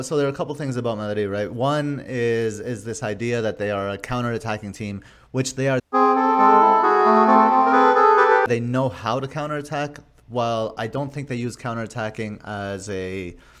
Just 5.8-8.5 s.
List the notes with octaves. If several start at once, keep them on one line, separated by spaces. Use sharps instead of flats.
C4 G#4
C4 A4
G#3 A4
E4
F#4 G#4
A3
C4 A4
A4
C4
A#4
G#4 A4 B4
G#4 A4
G4 A4 B4
B4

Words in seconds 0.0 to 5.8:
So there are a couple things about Madrid, right? One is is this idea that they are a counter-attacking team, which they are.